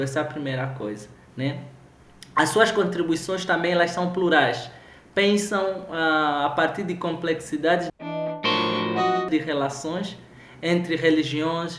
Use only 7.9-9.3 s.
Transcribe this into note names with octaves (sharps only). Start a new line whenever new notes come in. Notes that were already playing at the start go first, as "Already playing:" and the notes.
E3 D4 D#5
A2 F3 F#3 D4 A#4 C5 C#6
F#4 D#5 F#5